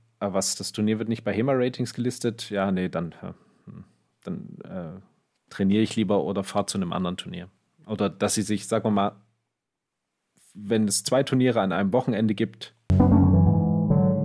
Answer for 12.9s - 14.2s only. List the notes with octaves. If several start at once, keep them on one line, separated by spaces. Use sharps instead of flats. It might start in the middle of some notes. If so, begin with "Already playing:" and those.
Already playing: F#2 C#3
B3 D4
A3 C#4
D3
E3
G#2
D3 F#3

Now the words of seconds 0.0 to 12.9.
ah, was, das Turnier wird nicht bei HEMA-Ratings gelistet, ja, nee, dann, hm, dann äh, trainiere ich lieber oder fahre zu einem anderen Turnier. Oder dass sie sich, sagen wir mal, wenn es zwei Turniere an einem Wochenende gibt,